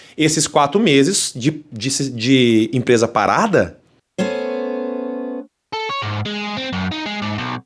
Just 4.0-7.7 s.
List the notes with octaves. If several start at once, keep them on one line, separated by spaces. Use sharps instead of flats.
A3 B3 C#4 C5
A4
C#5
G#2
G#3
C4
F#2
D#4
G#3
G#2
B1